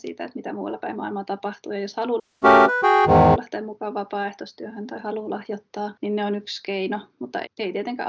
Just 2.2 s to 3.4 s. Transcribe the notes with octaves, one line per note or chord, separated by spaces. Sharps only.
A3 C#4 F#4 G4 A#4
B4
F#4 G#4 G5
E2 G#2 D#3